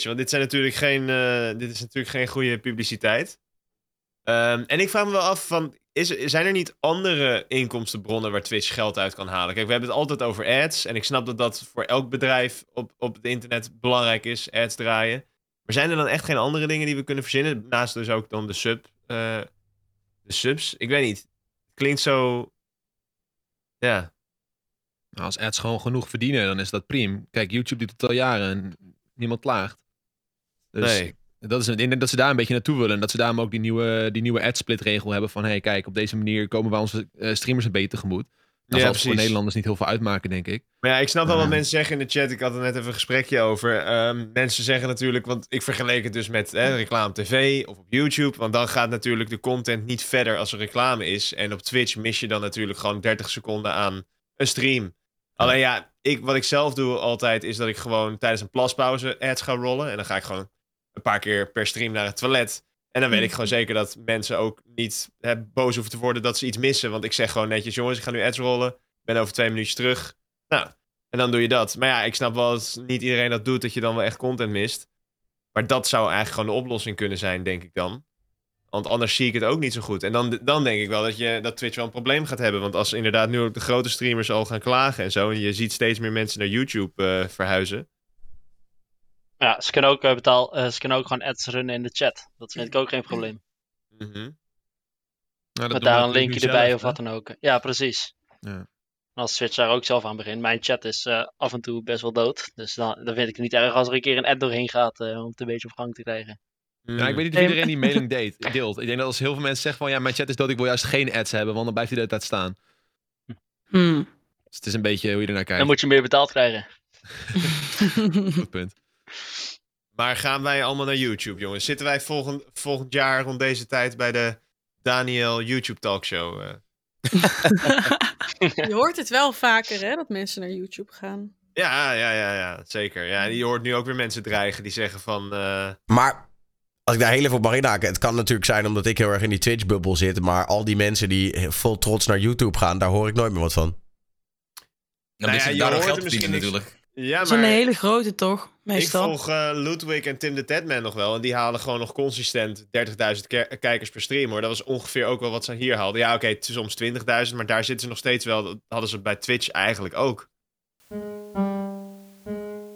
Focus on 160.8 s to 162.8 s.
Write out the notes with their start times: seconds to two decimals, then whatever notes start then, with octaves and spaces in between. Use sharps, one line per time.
160.91 G#3
161.35 G3
162.26 G#3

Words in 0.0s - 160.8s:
Want dit, zijn natuurlijk geen, eh, dit is natuurlijk geen goede publiciteit. Ehm, en ik vraag me wel af: van, is, zijn er niet andere inkomstenbronnen waar Twitch geld uit kan halen? Kijk, we hebben het altijd over ads. En ik snap dat dat voor elk bedrijf op, op het internet belangrijk is: ads draaien. Maar zijn er dan echt geen andere dingen die we kunnen verzinnen? Naast dus ook dan de, sub, eh, de subs. Ik weet niet. Klinkt zo. Ja. Nou, als ads gewoon genoeg verdienen, dan is dat prima. Kijk, YouTube doet het al jaren en niemand klaagt. Dus Nee. Dat is, ik denk dat ze daar een beetje naartoe willen. En dat ze daarom ook die nieuwe, die nieuwe ad-split regel hebben van... hey, kijk, op deze manier komen we onze eh, streamers een beetje tegemoet. Dat Ja, zal voor. Nederlanders niet heel veel uitmaken, denk ik. Maar ja, ik snap wel wat Ja. mensen zeggen in de chat. Ik had er net even een gesprekje over. Ehm, mensen zeggen natuurlijk, want ik vergeleek het dus met hè, reclame tv of op YouTube. Want dan gaat natuurlijk de content niet verder als er reclame is. En op Twitch mis je dan natuurlijk gewoon 30 seconden aan een stream. Alleen ja, ik, wat ik zelf doe altijd is dat ik gewoon tijdens een plaspauze ads ga rollen. En dan ga ik gewoon een paar keer per stream naar het toilet. En dan weet ik gewoon zeker dat mensen ook niet hè, boos hoeven te worden dat ze iets missen. Want ik zeg gewoon netjes, jongens, ik ga nu ads rollen. Ik ben over twee minuutjes terug. Nou, en dan doe je dat. Maar ja, ik snap wel dat niet iedereen dat doet, dat je dan wel echt content mist. Maar dat zou eigenlijk gewoon de oplossing kunnen zijn, denk ik dan. Want anders zie ik het ook niet zo goed. En dan, dan denk ik wel dat, je, dat Twitch wel een probleem gaat hebben. Want als inderdaad nu ook de grote streamers al gaan klagen en zo... en je ziet steeds meer mensen naar YouTube eh, verhuizen... Ja, ze kunnen ook eh, betaal, eh, ze kunnen ook gewoon ads runnen in de chat. Dat vind ik ook geen probleem. Mhm. Nou, dat Met daar een linkje erbij zelf, of hè? wat dan ook. Ja, precies. Ja. En als Switch daar ook zelf aan begint. Mijn chat is eh, af en toe best wel dood. Dus dan, dan vind ik het niet erg als er een keer een ad doorheen gaat eh, om het een beetje op gang te krijgen. Ja, ik weet niet of iedereen die mailing deed, deelt. Ik denk dat als heel veel mensen zeggen van... ja, mijn chat is dood, ik wil juist geen ads hebben... want dan blijft hij de tijd staan. Hmm. Dus het is een beetje hoe je ernaar kijkt. Dan moet je meer betaald krijgen. Goed punt. Maar gaan wij allemaal naar YouTube, jongens? Zitten wij volgend, volgend jaar rond deze tijd bij de Daniel YouTube Talkshow? eh? Je hoort het wel vaker, hè, dat mensen naar YouTube gaan. Ja, ja, ja, ja, zeker. Ja, je hoort nu ook weer mensen dreigen die zeggen van... eh, maar als ik daar heel even op mag inhaken. Het kan natuurlijk zijn omdat ik heel erg in die Twitch-bubbel zit. Maar al die mensen die vol trots naar YouTube gaan, daar hoor ik nooit meer wat van. Nou, ja, ja, je hoort geld verdienen misschien natuurlijk. Ja, Dat is een hele grote toch, ik meestal. volg eh, Ludwig en Tim de Tedman nog wel. En die halen gewoon nog consistent 30.000 ke- kijkers per stream, hoor. Dat was ongeveer ook wel wat ze hier haalden. Ja, oké, het is soms 20.000, maar daar zitten ze nog steeds wel. Dat hadden ze bij Twitch eigenlijk ook.